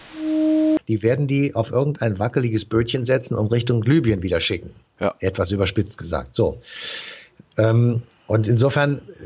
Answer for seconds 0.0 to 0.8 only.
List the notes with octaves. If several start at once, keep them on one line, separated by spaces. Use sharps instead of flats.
D#4